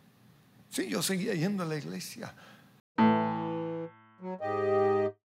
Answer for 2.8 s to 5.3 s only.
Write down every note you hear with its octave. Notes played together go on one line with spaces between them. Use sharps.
A2 E3
F#3
G#2 G4 D#5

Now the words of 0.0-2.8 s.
Sí, yo seguía yendo a la iglesia,